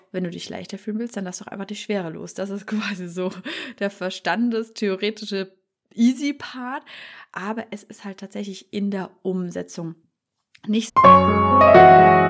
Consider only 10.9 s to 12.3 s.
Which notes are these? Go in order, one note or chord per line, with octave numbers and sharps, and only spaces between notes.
C6
F#2 C#5 C#6
G#3
C4
D#5
E5
E3 F#4 F#5
G#3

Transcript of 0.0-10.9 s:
wenn du dich leichter fühlen willst, dann lass doch einfach die Schwere los. Das ist quasi so der verstandestheoretische easy Part. Aber es ist halt tatsächlich in der Umsetzung nicht